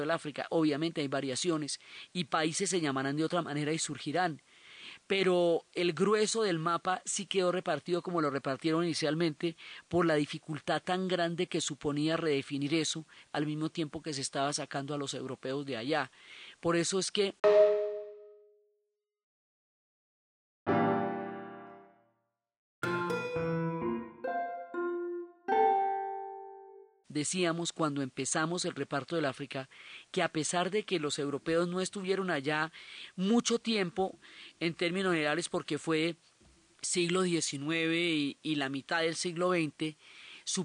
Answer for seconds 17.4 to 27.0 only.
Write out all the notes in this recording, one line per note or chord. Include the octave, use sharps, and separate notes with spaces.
G#4 D#5
A#2 E3 G3 D4
F3 F6
B4
E3
A#3 F4
C5 F5
F4
G4 A4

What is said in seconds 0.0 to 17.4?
del África. Obviamente hay variaciones y países se llamarán de otra manera y surgirán. Pero el grueso del mapa sí quedó repartido como lo repartieron inicialmente por la dificultad tan grande que suponía redefinir eso al mismo tiempo que se estaba sacando a los europeos de allá. Por eso es que